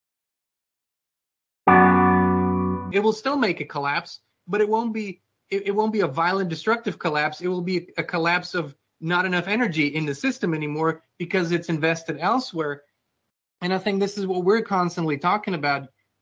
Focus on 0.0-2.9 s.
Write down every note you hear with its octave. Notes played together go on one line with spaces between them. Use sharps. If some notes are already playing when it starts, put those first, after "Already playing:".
F#2 B3 F#4 D5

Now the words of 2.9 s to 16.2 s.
It will still make a collapse, but it won't be it, it won't be a violent destructive collapse. It will be a collapse of not enough energy in the system anymore because it's invested elsewhere. And i think this is what we're constantly talking about.